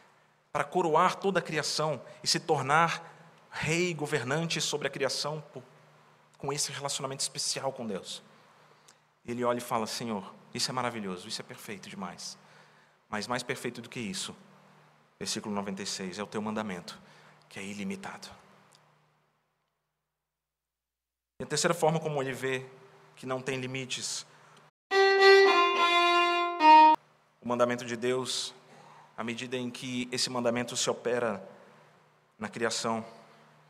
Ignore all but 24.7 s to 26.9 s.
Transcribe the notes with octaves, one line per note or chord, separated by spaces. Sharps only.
G4
G4
F4
F4
D#4